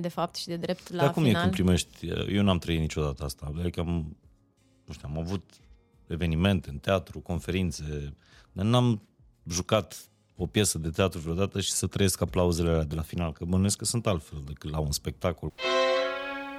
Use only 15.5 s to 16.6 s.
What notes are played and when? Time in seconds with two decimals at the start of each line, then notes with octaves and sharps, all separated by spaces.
15.62 C4 F#4 C5 E5
15.97 C#4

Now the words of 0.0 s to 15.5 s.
de fapt, și de drept la Dar cum final. e când primești... Eu n-am trăit niciodată asta. Adică am, nu știu, am avut evenimente în teatru, conferințe, dar n-am jucat o piesă de teatru vreodată și să trăiesc aplauzele alea de la final, că bănuiesc că sunt altfel decât la un spectacol,